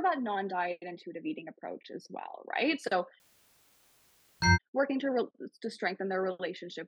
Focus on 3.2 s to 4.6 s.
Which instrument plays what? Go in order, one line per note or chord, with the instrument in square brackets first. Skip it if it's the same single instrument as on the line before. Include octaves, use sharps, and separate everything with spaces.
[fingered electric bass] F#2 F3 [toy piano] A#5 [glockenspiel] G6 C7